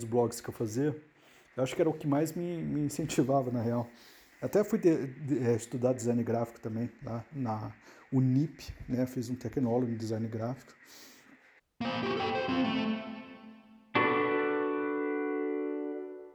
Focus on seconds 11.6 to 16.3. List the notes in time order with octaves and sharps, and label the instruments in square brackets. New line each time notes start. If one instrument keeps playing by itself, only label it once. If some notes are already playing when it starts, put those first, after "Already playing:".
[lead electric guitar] A#3 C5
F#4 G4
A4 G5
C5
C4 F4
A3
[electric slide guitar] D4 F#4 A4 B4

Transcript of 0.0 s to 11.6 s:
blogs que eu fazia. Eu acho que era o que mais me, me incentivava, na real. Até fui de, de, é, estudar design gráfico também, lá na Unip, né? Fiz um tecnólogo em design gráfico.